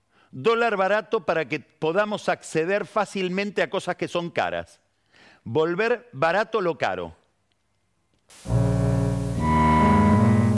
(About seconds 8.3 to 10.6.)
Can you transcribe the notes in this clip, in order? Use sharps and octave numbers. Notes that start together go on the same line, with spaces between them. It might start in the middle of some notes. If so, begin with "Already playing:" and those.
A#1 C#3
D#2 B5
G2 G#3
A#2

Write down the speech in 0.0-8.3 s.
Dólar barato para que podamos acceder fácilmente a cosas que son caras. Volver barato lo caro.